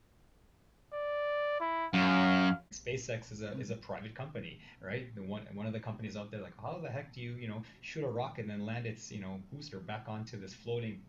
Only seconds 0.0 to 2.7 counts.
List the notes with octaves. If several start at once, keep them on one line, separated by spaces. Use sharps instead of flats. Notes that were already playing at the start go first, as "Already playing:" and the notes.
D5
E4
F#2 F5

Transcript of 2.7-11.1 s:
SpaceX is a is a private company, right? The one one of the companies out there like how the heck do you you know shoot a rocket and then land its you know booster back onto this floating